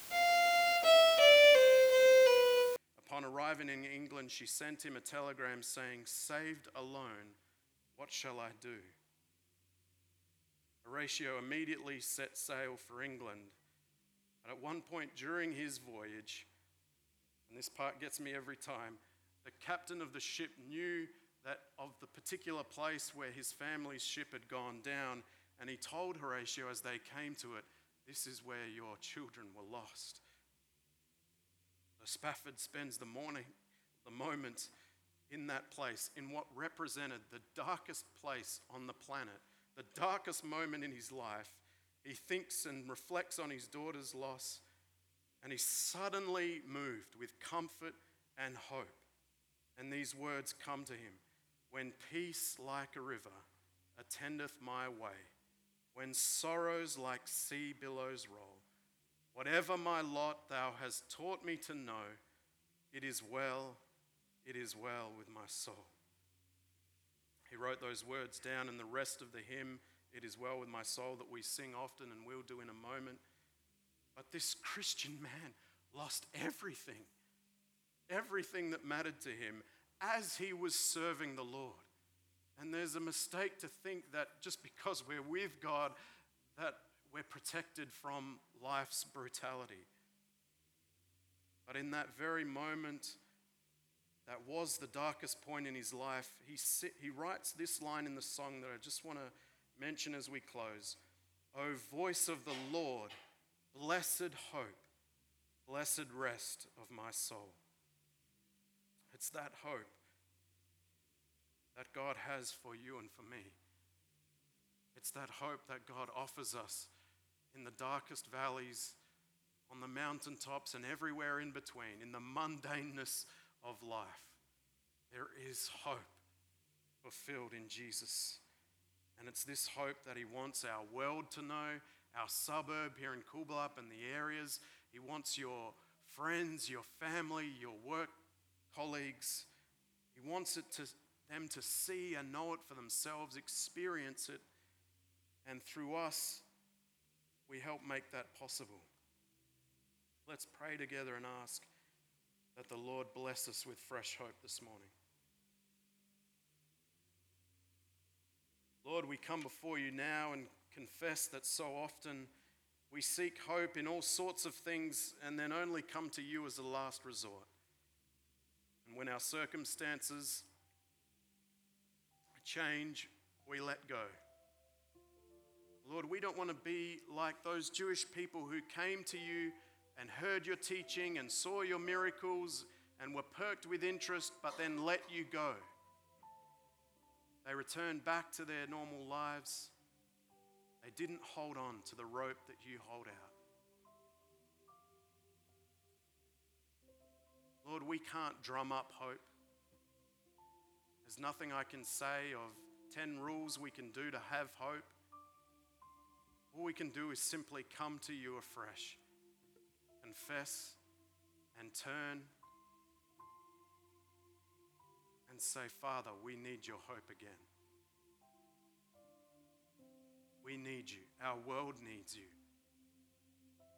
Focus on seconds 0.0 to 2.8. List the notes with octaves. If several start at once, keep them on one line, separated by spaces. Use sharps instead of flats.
F5
E5
D5
C5
C5
B4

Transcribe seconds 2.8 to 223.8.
Upon arriving in England, she sent him a telegram saying, Saved alone, what shall I do? Horatio immediately set sail for England. But at one point during his voyage, and this part gets me every time, the captain of the ship knew that of the particular place where his family's ship had gone down, and he told Horatio as they came to it, This is where your children were lost. So Spafford spends the morning, the moment in that place, in what represented the darkest place on the planet, the darkest moment in his life. He thinks and reflects on his daughter's loss, and he's suddenly moved with comfort and hope. And these words come to him When peace like a river attendeth my way, when sorrows like sea billows roll, whatever my lot thou hast taught me to know, it is well it is well with my soul. He wrote those words down in the rest of the hymn, It is well with my soul, that we sing often and will do in a moment. But this Christian man lost everything, everything that mattered to him as he was serving the Lord. And there's a mistake to think that just because we're with God, that we're protected from life's brutality. But in that very moment, that was the darkest point in his life, he, he writes this line in the song that I just want to mention as we close O voice of the Lord, blessed hope, blessed rest of my soul. It's that hope that God has for you and for me. It's that hope that God offers us in the darkest valleys, on the mountaintops, and everywhere in between, in the mundaneness of life. There is hope fulfilled in Jesus. And it's this hope that He wants our world to know, our suburb here in Coolbellup and the areas. He wants your friends, your family, your work colleagues. He wants it to, them to see and know it for themselves, experience it, and through us, we help make that possible. Let's pray together and ask that the Lord bless us with fresh hope this morning. Lord, we come before you now and confess that so often we seek hope in all sorts of things and then only come to you as a last resort. And when our circumstances change, we let go. Lord, we don't want to be like those Jewish people who came to you and heard your teaching and saw your miracles and were perked with interest, but then let you go. They returned back to their normal lives. They didn't hold on to the rope that you hold out. Lord, we can't drum up hope. There's nothing I can say of 10 rules we can do to have hope. All we can do is simply come to you afresh confess and turn and say, Father, we need your hope again. We need you. Our world needs you.